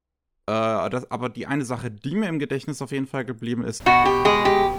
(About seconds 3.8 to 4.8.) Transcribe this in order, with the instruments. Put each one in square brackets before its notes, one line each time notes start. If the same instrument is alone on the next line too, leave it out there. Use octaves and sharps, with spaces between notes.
[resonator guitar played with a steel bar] B2 F#4
G4
G#3 G#4
G4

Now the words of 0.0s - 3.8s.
Äh, das, aber die eine Sache, die mir im Gedächtnis auf jeden Fall geblieben ist,